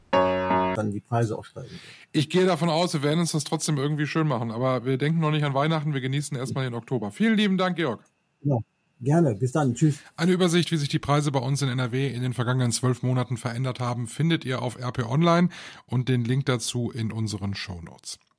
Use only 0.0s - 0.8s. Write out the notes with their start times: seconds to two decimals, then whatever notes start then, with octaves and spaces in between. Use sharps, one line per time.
0.13 F#2 C#5
0.50 F#2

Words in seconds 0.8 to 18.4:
dann die Preise auch steigen. Ich gehe davon aus, wir werden uns das trotzdem irgendwie schön machen. Aber wir denken noch nicht an Weihnachten. Wir genießen erstmal den Oktober. Vielen lieben Dank, Georg. Genau. Gerne, bis dann. Tschüss. Eine Übersicht, wie sich die Preise bei uns in NRW in den vergangenen zwölf Monaten verändert haben, findet ihr auf RP Online und den Link dazu in unseren Show.